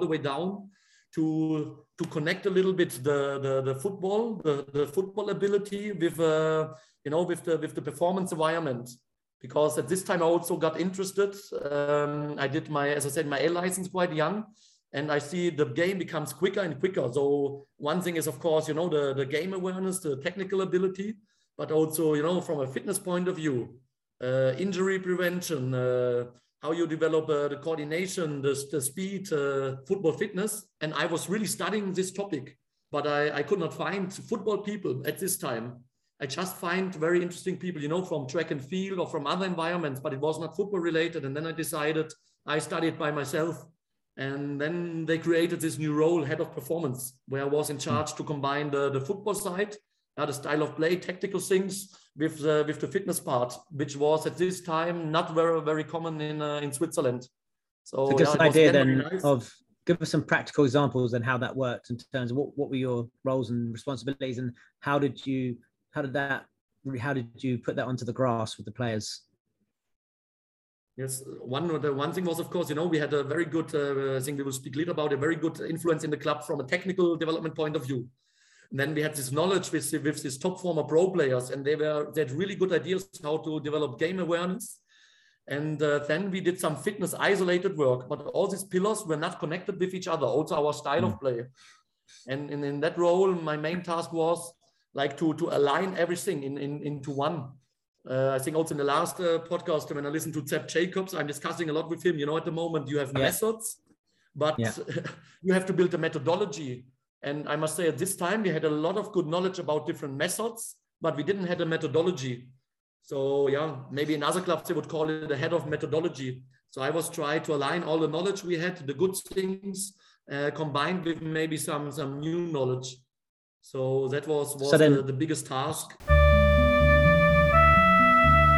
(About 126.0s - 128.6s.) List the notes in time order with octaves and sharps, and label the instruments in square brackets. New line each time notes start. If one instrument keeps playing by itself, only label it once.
[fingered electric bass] D2 [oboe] D5
[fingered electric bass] G#3
B3
D2
E3
D2
[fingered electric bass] D2 [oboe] E5
[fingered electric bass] F#3
B3
D2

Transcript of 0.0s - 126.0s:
the way down to to connect a little bit the the, the football the, the football ability with uh, you know with the with the performance environment because at this time I also got interested. Um, I did my as I said my A license quite young and I see the game becomes quicker and quicker. So one thing is, of course, you know, the, the game awareness, the technical ability, but also, you know, from a fitness point of view, uh, injury prevention, uh, how you develop uh, the coordination, the, the speed, uh, football fitness. And I was really studying this topic, but I, I could not find football people at this time. I just find very interesting people, you know, from track and field or from other environments, but it was not football related. And then I decided I studied by myself and then they created this new role, head of performance, where I was in charge to combine the, the football side, uh, the style of play, tactical things with the, with the fitness part, which was at this time not very, very common in, uh, in Switzerland. So, so just yeah, idea then nice. of give us some practical examples and how that worked in terms of what, what were your roles and responsibilities and how did you, how did that, how did you put that onto the grass with the players? Yes, one the one thing was, of course, you know, we had a very good. Uh, I think we will speak later about a very good influence in the club from a technical development point of view. And then we had this knowledge with with these top former pro players, and they were they had really good ideas how to develop game awareness. And uh, then we did some fitness isolated work, but all these pillars were not connected with each other. Also, our style mm. of play. And, and in that role, my main task was like to to align everything in, in into one uh, I think also in the last uh, podcast, when I listened to Zeb Jacobs, I'm discussing a lot with him. You know, at the moment you have yeah. methods, but yeah. you have to build a methodology. And I must say, at this time, we had a lot of good knowledge about different methods, but we didn't have a methodology. So yeah, maybe in other clubs they would call it the head of methodology. So I was trying to align all the knowledge we had, the good things, uh, combined with maybe some some new knowledge. So that was, was so then, the, the, biggest task.